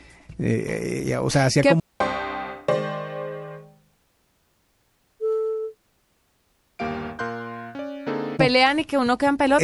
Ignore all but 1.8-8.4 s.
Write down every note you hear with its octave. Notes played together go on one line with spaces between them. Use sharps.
G1 C2 C5 G5 C6 C#6
D#3 G#3 C5 D5
A4
G1 D#2 A#3 G4 F5 D7
A#2 A#4 F5 C6 F#6 G6
C#4 D5
D3 A#3 C4 D#4 G#4 A4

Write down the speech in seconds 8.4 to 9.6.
pelean y que uno queda en pelota.